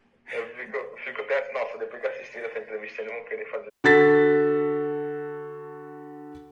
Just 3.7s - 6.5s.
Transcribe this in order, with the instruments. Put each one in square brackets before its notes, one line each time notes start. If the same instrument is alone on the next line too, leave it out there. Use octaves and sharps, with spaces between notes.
[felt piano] D3 F#4 A4 A6 B6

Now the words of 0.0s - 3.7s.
Eu fico, fico até assim, nossa, depois que assistir essa entrevista, eles vão querer fazer